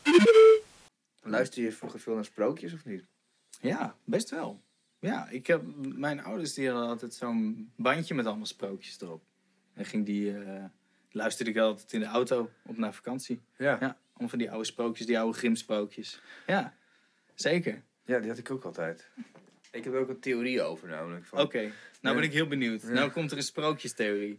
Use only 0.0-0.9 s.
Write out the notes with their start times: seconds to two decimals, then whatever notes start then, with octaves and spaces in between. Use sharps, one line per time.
0.06 D4
0.13 F4
0.20 G#3
0.26 A#4
0.33 A4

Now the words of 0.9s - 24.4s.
Luister je vroeger veel naar sprookjes of niet? Ja, best wel. Ja, ik heb, mijn ouders die hadden altijd zo'n bandje met allemaal sprookjes erop. En ging die, eh, luisterde ik altijd in de auto op naar vakantie. Ja. Ja, om van die oude sprookjes, die oude grimsprookjes. Ja, zeker. Ja, die had ik ook altijd. Ik heb er ook een theorie over namelijk. Van, Oké, nou ben ik heel benieuwd. Ja. Nou komt er een sprookjestheorie.